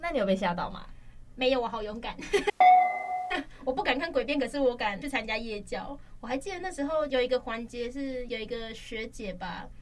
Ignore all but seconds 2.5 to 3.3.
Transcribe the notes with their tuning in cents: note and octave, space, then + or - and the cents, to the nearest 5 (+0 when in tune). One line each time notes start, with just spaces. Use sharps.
F#5 -20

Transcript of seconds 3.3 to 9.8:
我不敢看鬼片，可是我敢去参加夜教。我还记得那时候有一个环节是有一个学姐吧。